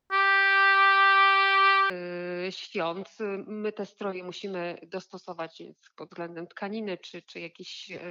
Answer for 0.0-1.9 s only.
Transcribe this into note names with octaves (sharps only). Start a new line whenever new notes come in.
G4